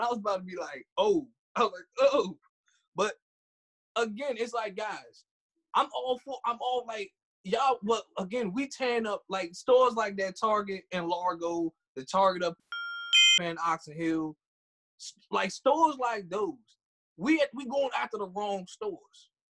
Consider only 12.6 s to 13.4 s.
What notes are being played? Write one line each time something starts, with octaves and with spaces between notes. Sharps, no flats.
F6
C7 D#7 G7